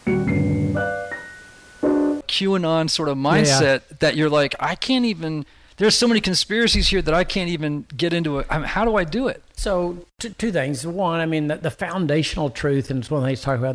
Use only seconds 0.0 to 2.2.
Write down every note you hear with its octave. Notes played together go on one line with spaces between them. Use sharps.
D#1 G3 F#4 C#7
D#1 D2 G2 C7
B4 D5 F5 F#6
A#6
D4 F#4 G#4 B4 C5 D#5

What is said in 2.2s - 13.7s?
QAnon sort of mindset that you're like, I can't even. There's so many conspiracies here that I can't even get into it. I mean, how do I do it? So, t- two things. One, I mean, the, the foundational truth, and it's one of the things talk about